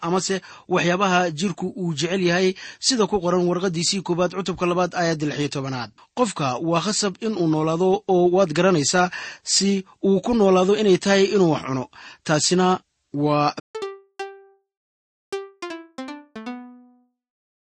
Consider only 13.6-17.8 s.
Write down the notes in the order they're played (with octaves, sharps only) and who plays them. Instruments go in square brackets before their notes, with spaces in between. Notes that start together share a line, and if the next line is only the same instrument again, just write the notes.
[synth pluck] A4
G4
G4
G4
F4
E4
C4
D4
A3
B3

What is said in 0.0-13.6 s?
amase waxyaabaha jirku uu jecel yahay sida ku qoran warqadiisii koowaad cutubka labaad aayadda lix iyo tobanaad. Qofka waa khasab inuu noolaado oo waad garanaysaa si uu ku noolaado inay tahay inuu wax cuno. Taasina waa